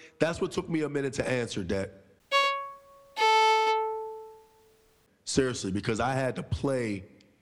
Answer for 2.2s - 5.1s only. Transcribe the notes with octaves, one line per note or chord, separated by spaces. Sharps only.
C#5
A4